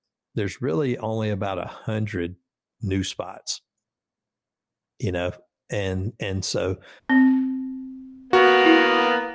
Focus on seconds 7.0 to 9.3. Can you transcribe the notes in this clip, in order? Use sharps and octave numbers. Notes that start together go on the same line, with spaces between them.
C4
A#3 B3 F#4
E4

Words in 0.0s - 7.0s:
there's really only about a hundred new spots, you know, and, and so